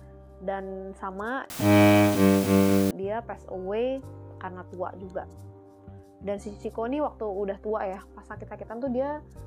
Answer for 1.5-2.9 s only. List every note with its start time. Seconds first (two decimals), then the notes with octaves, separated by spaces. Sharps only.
1.61 G#2
2.18 G2
2.46 G2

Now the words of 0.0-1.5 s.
dan sama